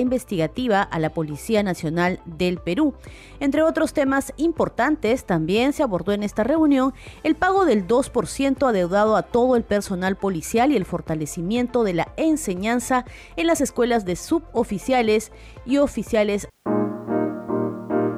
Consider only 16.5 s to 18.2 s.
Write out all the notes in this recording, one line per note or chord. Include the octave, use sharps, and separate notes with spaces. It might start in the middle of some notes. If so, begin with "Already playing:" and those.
A#2 G#3 D#4
A#2 G3 A#3 D#4
A#2 G3 A#3 D#4
A#2 G3 A#3 D#4